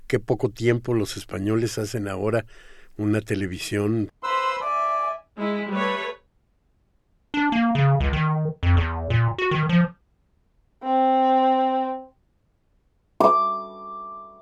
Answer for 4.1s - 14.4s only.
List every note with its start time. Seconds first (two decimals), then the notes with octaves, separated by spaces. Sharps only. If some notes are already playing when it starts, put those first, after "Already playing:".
4.23 B4 C5 B5 C6 E6
4.61 D5 E5 G#5
5.37 G#3 E4
5.70 G3 A3 B4 C#5
7.34 D4
7.52 A#3
7.75 C#3
8.00 C#2
8.13 D#3
8.63 F2
8.77 E2
9.10 A#2
9.38 F#4
9.51 D#3
9.69 F3
10.83 C4
13.20 D6